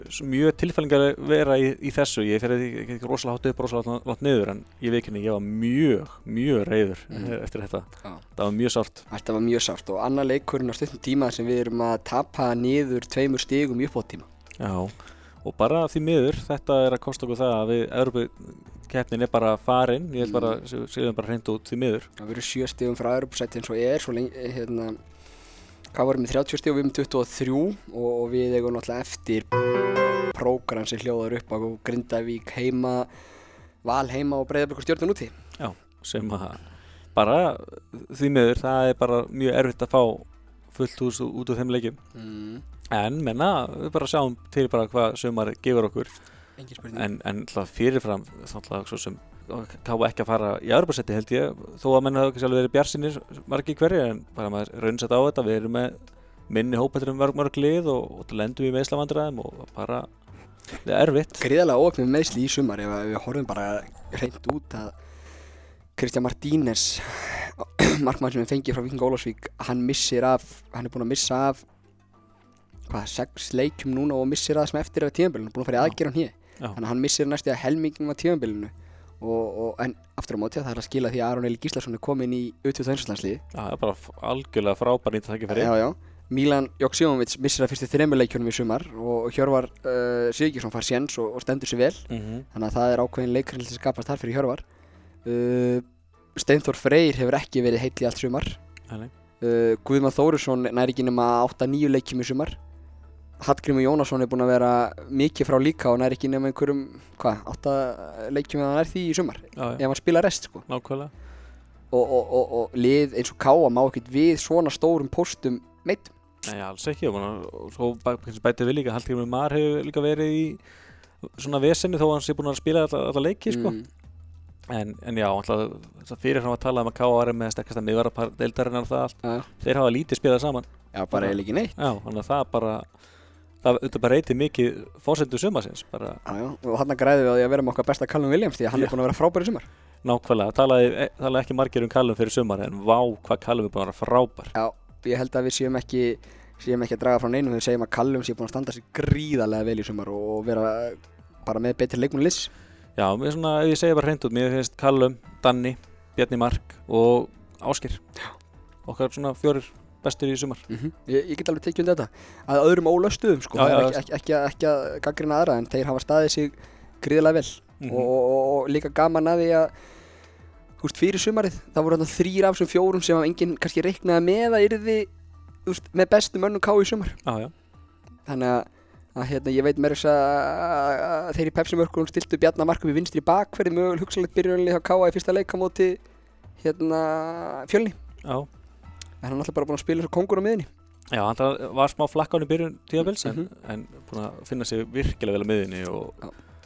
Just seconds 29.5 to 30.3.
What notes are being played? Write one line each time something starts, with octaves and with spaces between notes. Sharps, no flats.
B2 B4
G3
G3 C5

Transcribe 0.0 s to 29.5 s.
mjög tilfællingar að vera í, í þessu, ég fer ekki, rosalega hátt upp, rosalega látt niður en ég ekki, ég var mjög, mjög reyður Mhm. eftir þetta, Já. það var mjög sárt Þetta var mjög sárt og annar leikurinn á stundum tíma sem við erum að tapa niður tveimur stigum í uppbót tíma. Já, og bara því miður, þetta er að kosta okkur það að við, Európa keppnin er bara farin, ég held bara, Mm. séum bara hreint út því miður Það verður sjö stigum frá Europasætti eins og er svo lengi, hérna, hvað vorum við 30 stig og við erum 23 og, og við eigum náttúrulega eftir